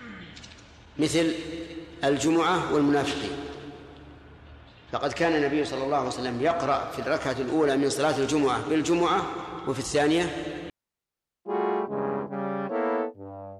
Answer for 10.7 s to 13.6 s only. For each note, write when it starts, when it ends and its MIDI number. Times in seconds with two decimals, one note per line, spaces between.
11.48 11.83 55
11.48 11.83 57
11.48 11.83 65
11.48 11.83 66
11.48 11.83 68
11.88 12.23 40
11.88 12.23 43
11.88 12.23 49
11.88 12.23 56
12.29 12.69 49
12.29 12.69 55
12.69 13.07 58
12.69 13.07 59
12.69 13.07 64
12.69 13.07 69
12.69 13.07 73
13.17 13.57 43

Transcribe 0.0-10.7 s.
مثل الجمعة والمنافقين. فقد كان النبي صلى الله عليه وسلم يقرأ في الركعة الأولى من صلاة الجمعة بالجمعة وفي الثانية